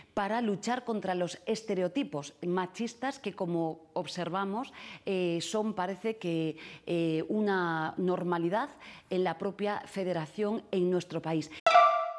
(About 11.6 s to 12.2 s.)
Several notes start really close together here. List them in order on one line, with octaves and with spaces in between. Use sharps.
E5 D6 F5